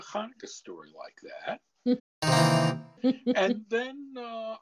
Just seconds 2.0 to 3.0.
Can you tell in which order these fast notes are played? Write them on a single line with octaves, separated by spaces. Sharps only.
D#3 C3 A#3 E3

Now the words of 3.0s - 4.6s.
And then uh,